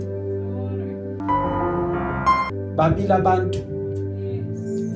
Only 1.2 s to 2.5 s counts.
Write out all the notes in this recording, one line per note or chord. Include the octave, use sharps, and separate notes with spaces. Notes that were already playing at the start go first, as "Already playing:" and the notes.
Already playing: G2
G1 B5
F2
F3
C2
C2
C2
C6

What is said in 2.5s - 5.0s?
babili abantu Yes.